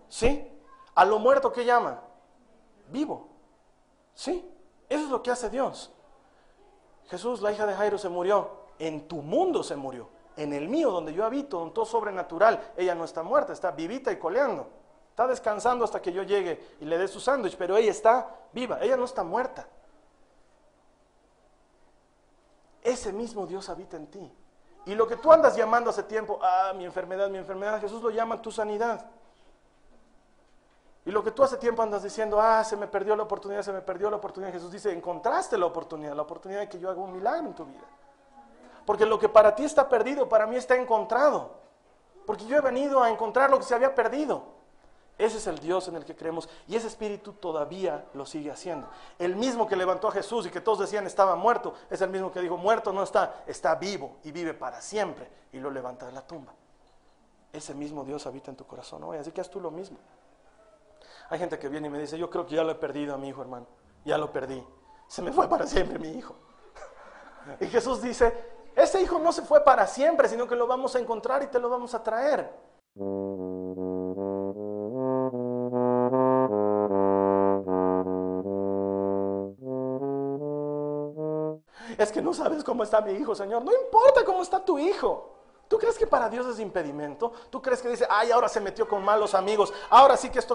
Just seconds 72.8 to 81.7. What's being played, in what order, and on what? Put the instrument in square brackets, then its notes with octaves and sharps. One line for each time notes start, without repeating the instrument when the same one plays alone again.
[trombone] G2
F#2
F#2
G2
G#2
C3
B2
B2
C3
G#2
G2
F#2
F#2
G2
C3
C#3
D3
D#3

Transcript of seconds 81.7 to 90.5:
Es que no sabes cómo está mi hijo, Señor. No importa cómo está tu hijo. ¿Tú crees que para Dios es impedimento? ¿Tú crees que dice, ay, ahora se metió con malos amigos, ahora sí que esto